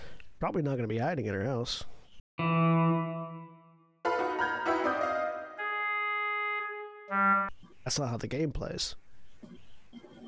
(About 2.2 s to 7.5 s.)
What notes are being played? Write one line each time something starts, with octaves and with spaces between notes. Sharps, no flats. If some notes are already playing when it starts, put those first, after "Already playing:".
E3
F4 A4 B4 F5 B5
D#4 F#4
A#5 B5 F6 G6 G#6
D#4 E4 F#4 B4 E5 G5
C4 D5 D#6 G6
D#5 F5
G#4
G3